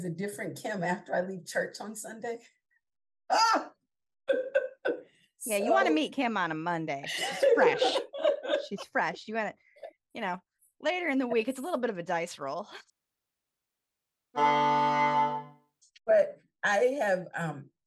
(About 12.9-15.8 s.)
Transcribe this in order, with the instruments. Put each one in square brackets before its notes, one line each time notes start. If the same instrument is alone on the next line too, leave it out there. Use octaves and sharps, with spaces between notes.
[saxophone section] D3 B3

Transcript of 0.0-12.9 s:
a different Kim after I leave church on Sunday. Ah! yeah, so, you want to meet Kim on a Monday. She's fresh. She's fresh. You want to, you know, later in the week, it's a little bit of a dice roll.